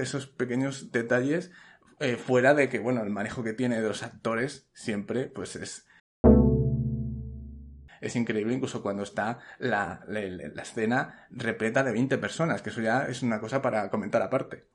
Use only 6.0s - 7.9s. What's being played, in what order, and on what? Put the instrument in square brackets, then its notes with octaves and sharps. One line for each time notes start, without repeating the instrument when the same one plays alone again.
[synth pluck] C#2 B2 A3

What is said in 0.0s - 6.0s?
De esos pequeños detalles, eh, fuera de que, bueno, el manejo que tiene de los actores siempre, pues es,